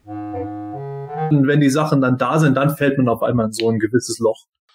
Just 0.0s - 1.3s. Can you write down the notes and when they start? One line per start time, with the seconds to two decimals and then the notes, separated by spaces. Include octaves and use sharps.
0.06 G#2
0.34 G2
0.39 G#2
0.73 C#3
1.07 D3
1.15 D#3